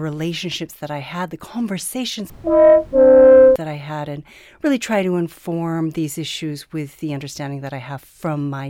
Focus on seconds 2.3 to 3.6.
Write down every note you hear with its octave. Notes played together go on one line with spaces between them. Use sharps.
E4 D#5
C4 D4 C5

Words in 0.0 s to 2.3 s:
relationships that I had, the conversations